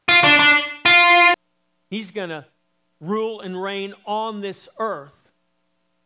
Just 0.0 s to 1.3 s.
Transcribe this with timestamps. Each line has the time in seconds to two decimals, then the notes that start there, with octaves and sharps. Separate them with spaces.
0.09 F4
0.24 D4
0.39 D4
0.86 F4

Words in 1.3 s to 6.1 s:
He's going to rule and reign on this earth.